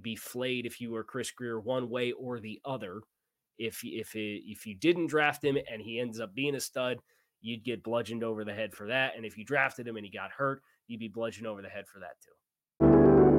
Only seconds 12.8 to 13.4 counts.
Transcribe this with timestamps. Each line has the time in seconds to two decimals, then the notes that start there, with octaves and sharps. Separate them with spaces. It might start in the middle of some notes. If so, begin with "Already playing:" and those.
Already playing: D2 D3 G3 B3 E4
12.93 G#4
13.06 G4
13.17 F#4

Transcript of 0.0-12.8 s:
be flayed if you were Chris Grier one way or the other. If if it, if you didn't draft him and he ends up being a stud, you'd get bludgeoned over the head for that. And if you drafted him and he got hurt, you'd be bludgeoned over the head for that too.